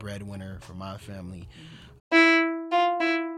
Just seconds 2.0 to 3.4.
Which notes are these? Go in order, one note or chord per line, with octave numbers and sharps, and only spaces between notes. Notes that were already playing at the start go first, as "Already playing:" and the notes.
E4
F4
E4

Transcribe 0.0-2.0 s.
breadwinner for my family, Mm-hmm.